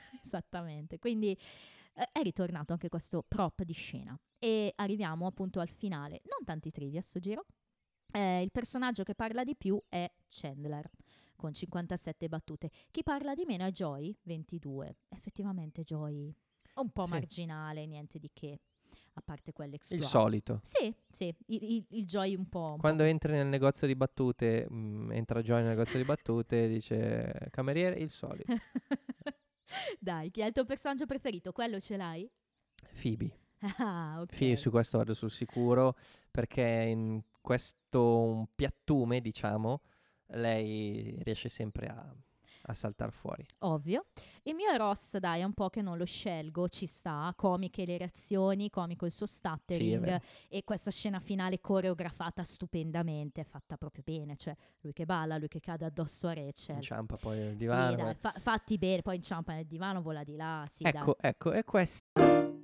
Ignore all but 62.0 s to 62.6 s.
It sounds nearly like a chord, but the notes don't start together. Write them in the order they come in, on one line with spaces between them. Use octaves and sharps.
D#3 F4 D4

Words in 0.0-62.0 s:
Esattamente. Quindi eh, è ritornato anche questo prop di scena. E arriviamo appunto al finale. Non tanti trivia a sto giro. Eh, il personaggio che parla di più è Chandler, con 57 battute. Chi parla di meno è Joy, 22. Effettivamente Joy un po' Sì. marginale, niente di che, a parte quelle Il solito. Sì, sì, il, il- il Joy un po'. un Quando po' entri nel negozio di battute, mm, entra Joy nel negozio di battute, dice cameriere, il solito. Dai, chi è il tuo personaggio preferito? Quello ce l'hai? Phoebe. Ah, ok. Phoebe, su questo vado sul sicuro, perché in questo un piattume, diciamo, lei riesce sempre a, a saltare fuori. Ovvio. Il mio è Ross, dai, è un po' che non lo scelgo, ci sta, comiche le reazioni, comico il suo Sì, stuttering vero. e questa scena finale coreografata stupendamente, fatta proprio bene, cioè lui che balla, lui che cade addosso a Rachel. Inciampa poi nel Sì, divano. dai, eh. fa- fatti bene, poi inciampa nel divano, vola di là, sì, ecco, ecco, e